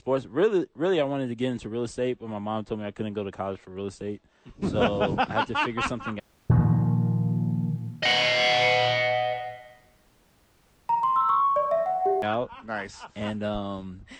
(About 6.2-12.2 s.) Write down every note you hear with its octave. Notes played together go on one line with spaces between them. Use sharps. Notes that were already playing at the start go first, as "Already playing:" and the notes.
A#2 D#3 F3 A#3
D#5 F#5
A#5
C6
E6
C#6
D5
E5
F#5
G4